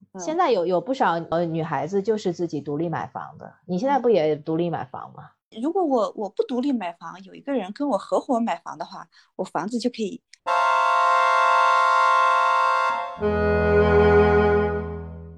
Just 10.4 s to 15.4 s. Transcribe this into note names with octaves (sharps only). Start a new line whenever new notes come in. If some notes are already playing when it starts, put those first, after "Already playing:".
C5 C#5 E5 F5 A5 A#5
E2 G#3